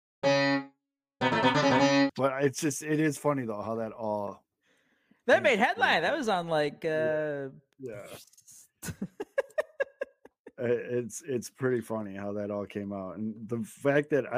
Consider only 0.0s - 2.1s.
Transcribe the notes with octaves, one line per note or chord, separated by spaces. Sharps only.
C#3 C#4
B2 B3
A2 A3
B2 B3
D3 D4
C#3 C#4
B2 B3
C#3 C#4